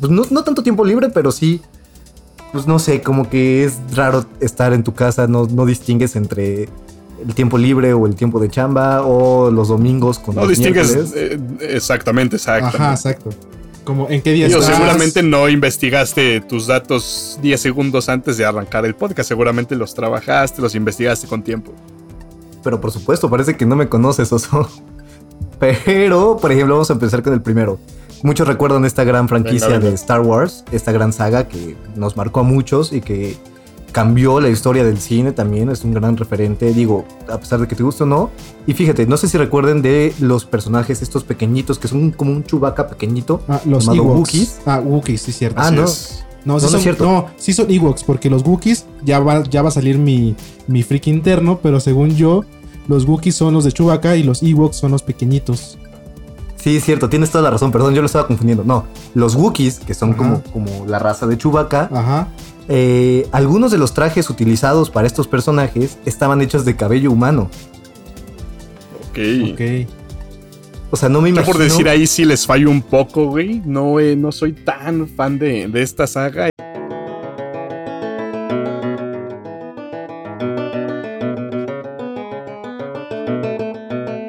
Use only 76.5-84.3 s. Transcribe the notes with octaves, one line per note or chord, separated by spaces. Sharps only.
E3
D2
E3
G#3
C#3
C#3
E3
E3
C#4
A3
E4
A3
B2
C#4
B2
B2
G#2
G#2
E3
B3
D4
E3
E3
G#2
B2
D4
B2
D4
A3
B2
B2
B2
C#3
C#3
B3
G#3
C#3
G#3
B3
C#3
D4
A3
B2
A3
A3
A3
B2
A3